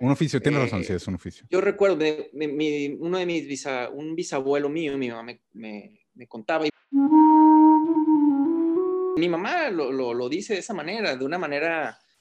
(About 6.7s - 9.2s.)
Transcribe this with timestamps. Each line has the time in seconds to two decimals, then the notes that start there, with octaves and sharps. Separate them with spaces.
6.93 C#4
7.09 D#4
7.85 E4
7.95 D#4
8.06 D#4
8.16 D4
8.30 C#4
8.45 E4
8.76 F#4